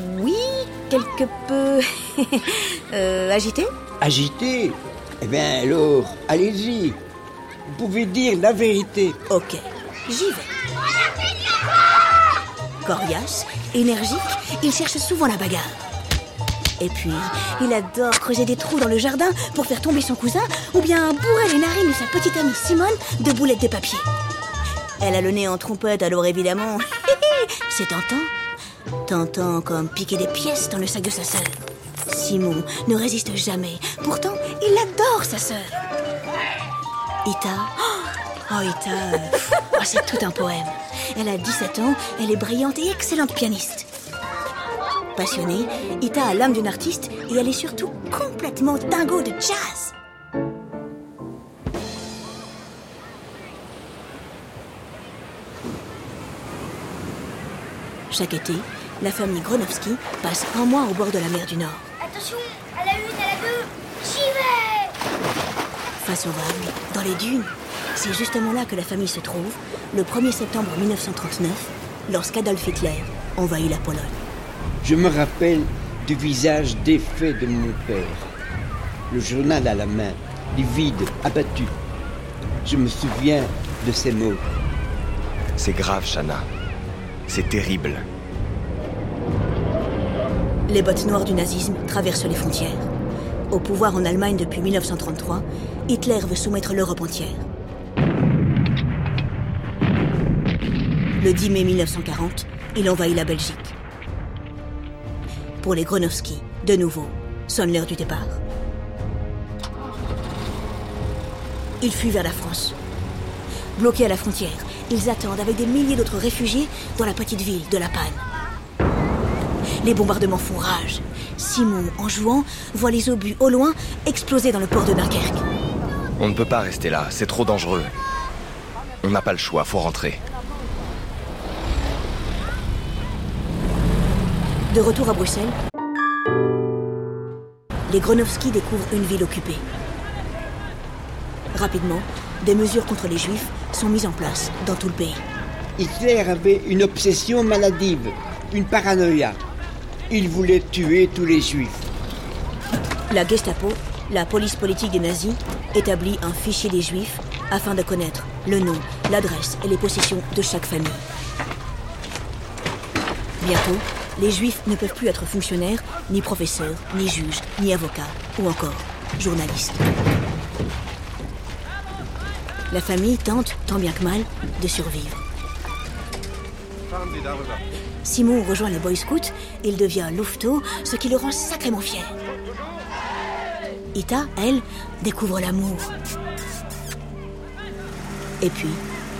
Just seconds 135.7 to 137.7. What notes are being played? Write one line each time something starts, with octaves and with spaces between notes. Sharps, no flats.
D4 A#5
D6 G#6 A6
G2 B2 G3 A4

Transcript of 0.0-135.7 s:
oui, quelque peu euh, agité Agité Eh bien alors, allez-y. Vous pouvez dire la vérité. Ok, j'y vais. Coriace, énergique, il cherche souvent la bagarre. Et puis, il adore creuser des trous dans le jardin pour faire tomber son cousin ou bien bourrer les narines de sa petite amie Simone de boulettes de papier. Elle a le nez en trompette, alors évidemment, c'est tentant. Tentant comme piquer des pièces dans le sac de sa sœur. Simon ne résiste jamais. Pourtant, il adore sa sœur. Ita. Oh, Ita. Oh, c'est tout un poème. Elle a 17 ans, elle est brillante et excellente pianiste. Passionnée, Ita a l'âme d'une artiste et elle est surtout complètement dingo de jazz. Chaque été, la famille Gronowski passe un mois au bord de la mer du Nord. Attention, à la une, à la deux, j'y vais Face aux vagues, dans les dunes. C'est justement là que la famille se trouve, le 1er septembre 1939, lorsqu'Adolf Hitler envahit la Pologne. Je me rappelle du visage défait de mon père. Le journal à la main, livide, abattu. Je me souviens de ces mots. C'est grave, Shana. C'est terrible. Les bottes noires du nazisme traversent les frontières. Au pouvoir en Allemagne depuis 1933, Hitler veut soumettre l'Europe entière. Le 10 mai 1940, il envahit la Belgique. Pour les Gronowski, de nouveau, sonne l'heure du départ. Ils fuient vers la France. Bloqués à la frontière, ils attendent avec des milliers d'autres réfugiés dans la petite ville de La Panne. Les bombardements font rage. Simon, en jouant, voit les obus au loin exploser dans le port de Dunkerque. On ne peut pas rester là, c'est trop dangereux. On n'a pas le choix, faut rentrer. De retour à Bruxelles,